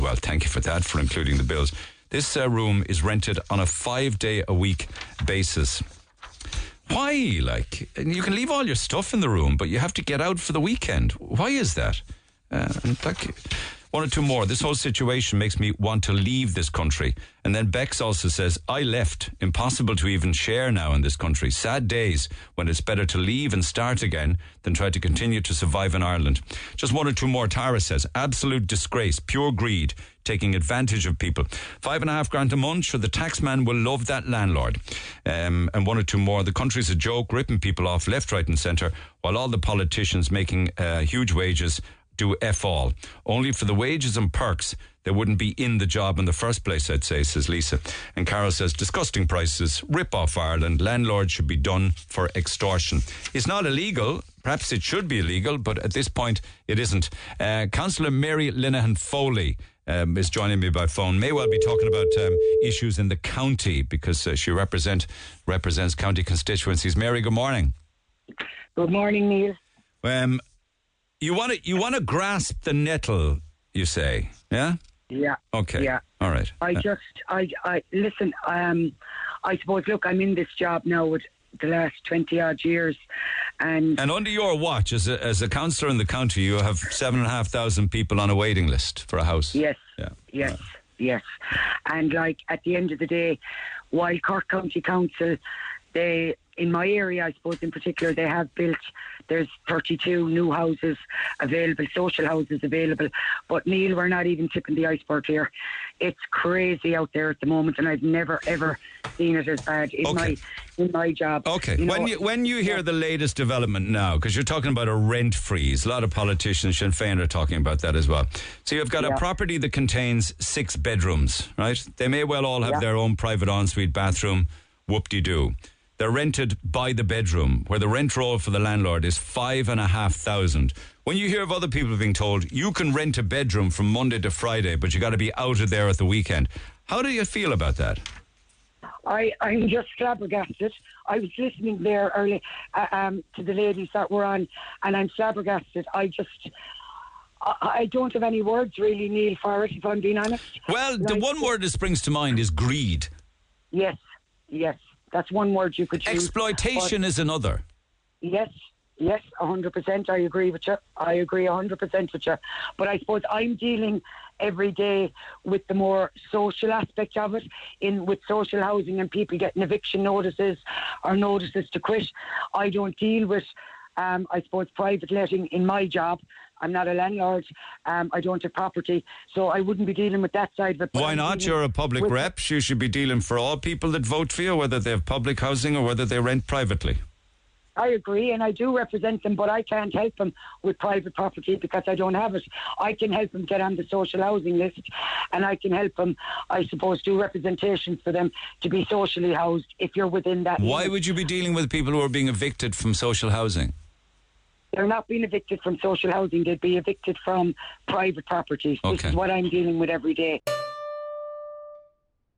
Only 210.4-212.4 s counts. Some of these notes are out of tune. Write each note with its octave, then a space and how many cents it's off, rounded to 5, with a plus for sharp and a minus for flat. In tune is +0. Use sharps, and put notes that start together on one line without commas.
D5 +15